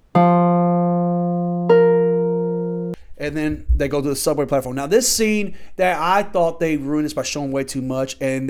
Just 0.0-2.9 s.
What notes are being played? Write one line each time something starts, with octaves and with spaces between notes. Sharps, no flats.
F3
A#4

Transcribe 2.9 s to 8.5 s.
and then they go to the subway platform. Now, this scene that I thought they ruined this by showing way too much, and